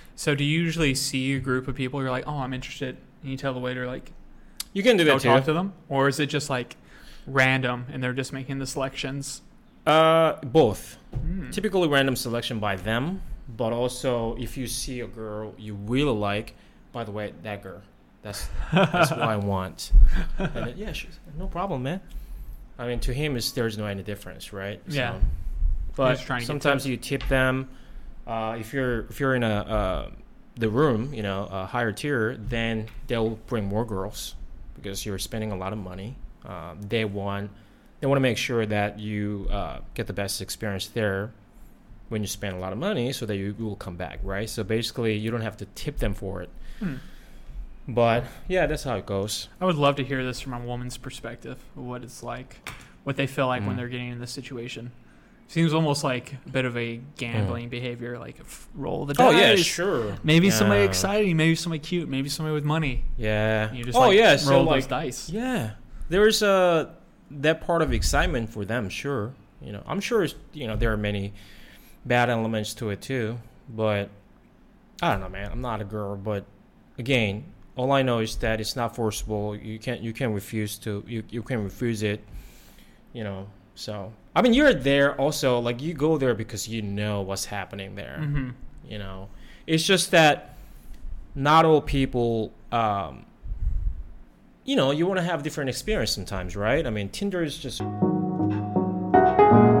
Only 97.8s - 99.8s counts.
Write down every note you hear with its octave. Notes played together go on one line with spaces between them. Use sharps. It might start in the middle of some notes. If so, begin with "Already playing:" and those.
Already playing: G#2 F#4
D#3 F#3
G#2
F#3
C2 F#4
G#4
A#2 G#3